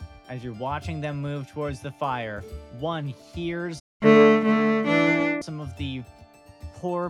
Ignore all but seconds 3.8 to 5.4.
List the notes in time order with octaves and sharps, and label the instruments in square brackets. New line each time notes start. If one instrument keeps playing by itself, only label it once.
[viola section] D3 [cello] A3
[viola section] D3 [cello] A3
[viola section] E3 [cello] D4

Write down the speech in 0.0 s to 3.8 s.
as you're watching them move towards the fire, one hears